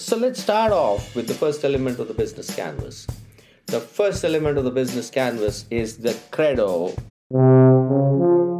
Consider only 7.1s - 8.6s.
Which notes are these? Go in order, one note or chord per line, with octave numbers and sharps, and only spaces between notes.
C3
C#3
F3